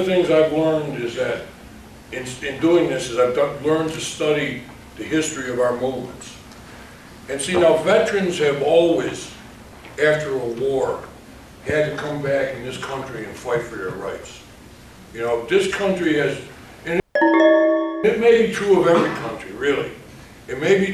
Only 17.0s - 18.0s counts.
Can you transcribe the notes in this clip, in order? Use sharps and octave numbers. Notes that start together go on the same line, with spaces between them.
D5
E4
D5
G4
D#5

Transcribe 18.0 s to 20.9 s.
it may be true of every country, really. It may be